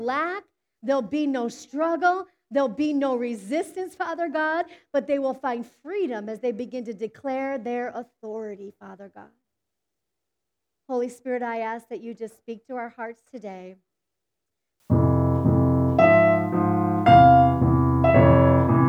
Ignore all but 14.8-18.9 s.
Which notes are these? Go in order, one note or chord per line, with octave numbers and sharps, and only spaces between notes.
F2 C3 E3
F2 C3 E3
G#2 F3 E5
G#2 F3
E2 C3 E3 F5
E2 C3 E3
E5
F2 C3 E3 C#5
C3 E3